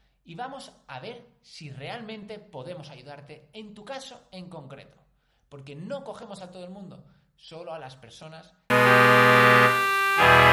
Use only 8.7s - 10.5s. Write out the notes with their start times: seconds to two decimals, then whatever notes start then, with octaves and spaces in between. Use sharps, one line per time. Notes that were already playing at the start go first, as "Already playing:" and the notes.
Already playing: B2 G#3 B3
8.85 G4
10.17 E2 B2 G3 B3 G#4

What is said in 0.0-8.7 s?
y vamos a ver si realmente podemos ayudarte en tu caso en concreto. Porque no cogemos a todo el mundo, solo a las personas